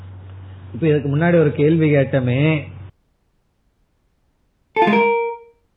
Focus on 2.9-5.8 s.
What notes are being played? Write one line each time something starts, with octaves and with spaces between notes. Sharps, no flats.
A4
F4
G#3
A#4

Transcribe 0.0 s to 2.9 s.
இப்ப இதுக்கு முன்னாடி ஒரு கேள்வி கேட்டமே